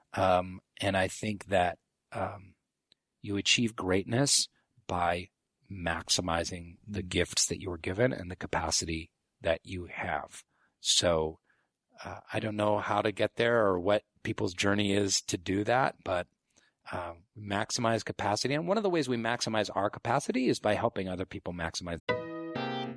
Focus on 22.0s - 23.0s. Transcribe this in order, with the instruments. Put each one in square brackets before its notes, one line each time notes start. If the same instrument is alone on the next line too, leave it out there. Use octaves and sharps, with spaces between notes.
[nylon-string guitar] E3 [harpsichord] B4 [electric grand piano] D#5
[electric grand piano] C3 A#3 [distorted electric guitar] G4 [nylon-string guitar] G#4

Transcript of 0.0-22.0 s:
Um, and I think that, um, you achieve greatness by maximizing the gifts that you were given and the capacity that you have. So, uh, I don't know how to get there or what people's journey is to do that, but um, maximize capacity. And one of the ways we maximize our capacity is by helping other people maximize